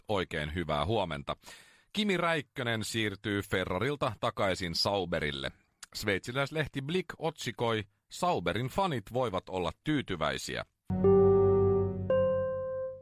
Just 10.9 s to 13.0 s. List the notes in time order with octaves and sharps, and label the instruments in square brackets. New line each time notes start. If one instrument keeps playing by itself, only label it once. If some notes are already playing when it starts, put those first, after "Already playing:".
Already playing: [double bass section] G1 F#2 F#3
[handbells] G4
C5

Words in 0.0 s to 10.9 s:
Oikein hyvää huomenta. Kimi Räikkönen siirtyy Ferrarilta takaisin Sauberille. Sveitsiläislehti Blick otsikoi, Sauberin fanit voivat olla tyytyväisiä.